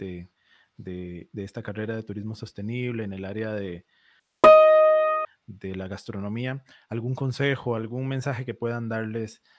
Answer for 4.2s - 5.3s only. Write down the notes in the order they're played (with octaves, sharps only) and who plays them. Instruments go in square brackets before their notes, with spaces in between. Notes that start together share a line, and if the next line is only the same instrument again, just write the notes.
[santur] D#5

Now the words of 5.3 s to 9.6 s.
la gastronomía, algún consejo, algún mensaje que puedan darles